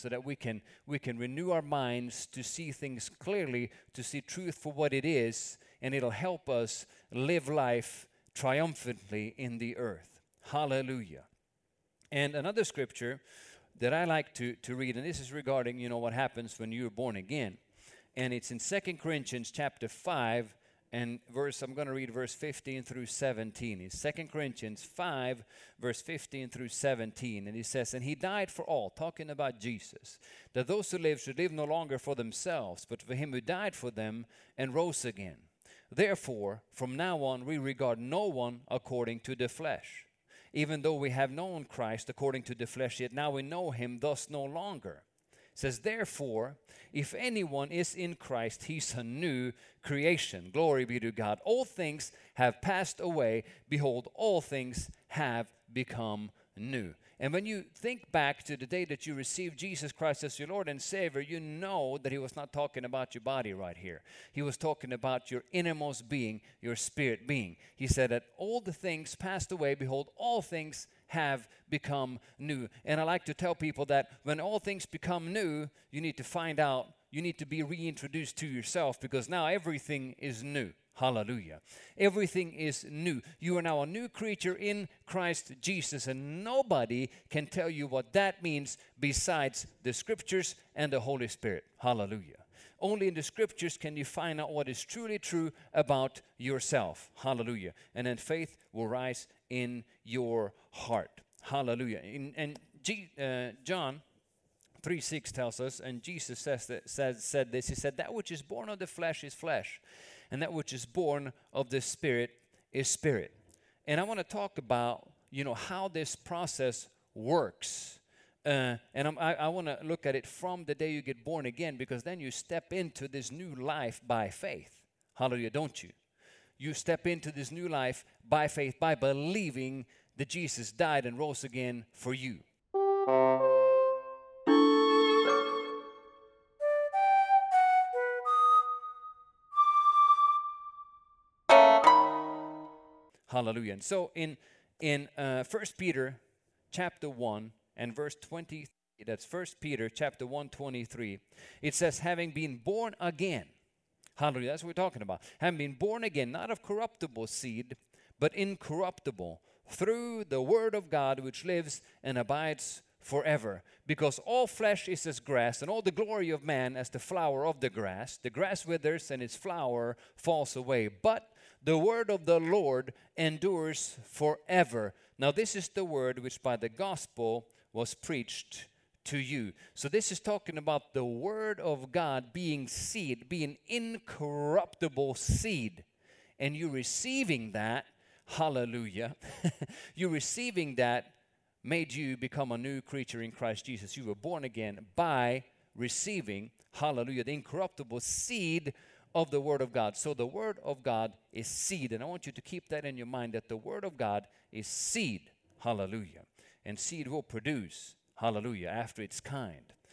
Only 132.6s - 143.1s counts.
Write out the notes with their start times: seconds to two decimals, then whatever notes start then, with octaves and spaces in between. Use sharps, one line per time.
132.74 G4
133.07 C3
133.41 C5
134.47 D4 E4 A4 C#6
135.25 B4 C#5 D6
136.60 D5
136.93 G5
137.52 F#5
137.93 B4
138.25 D#6
139.53 D6
141.49 A3 A#3 C#4
141.84 D#3 B5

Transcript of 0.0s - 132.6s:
So that we can we can renew our minds to see things clearly, to see truth for what it is, and it'll help us live life triumphantly in the earth. Hallelujah. And another scripture that I like to, to read, and this is regarding, you know, what happens when you're born again. And it's in Second Corinthians chapter 5 and verse i'm going to read verse 15 through 17 it's 2 corinthians 5 verse 15 through 17 and he says and he died for all talking about jesus that those who live should live no longer for themselves but for him who died for them and rose again. Therefore from now on we regard no one according to the flesh. Even though we have known christ according to the flesh yet now we know him thus no longer says, Therefore, if anyone is in Christ, he's a new creation. Glory be to God. All things have passed away. Behold, all things have become new. And when you think back to the day that you received Jesus Christ as your Lord and Savior, you know that He was not talking about your body right here. He was talking about your innermost being, your spirit being. He said that all the things passed away, behold, all things have become new. And I like to tell people that when all things become new, you need to find out, you need to be reintroduced to yourself because now everything is new. Hallelujah. Everything is new. You are now a new creature in Christ Jesus, and nobody can tell you what that means besides the scriptures and the Holy Spirit. Hallelujah. Only in the scriptures can you find out what is truly true about yourself. Hallelujah. And then faith will rise in your heart. Hallelujah. In, and G, uh, John 3 6 tells us, and Jesus says that, said, said this He said, That which is born of the flesh is flesh, and that which is born of the spirit is spirit. And I want to talk about, you know, how this process works. Uh, and I'm, i I, want to look at it from the day you get born again because then you step into this new life by faith. Hallelujah, don't you? You step into this new life by faith, by believing that Jesus died and rose again for you.